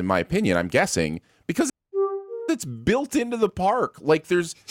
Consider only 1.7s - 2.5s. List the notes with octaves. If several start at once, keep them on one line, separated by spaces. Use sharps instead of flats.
G4
A#4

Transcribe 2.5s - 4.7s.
it's built into the park. Like there's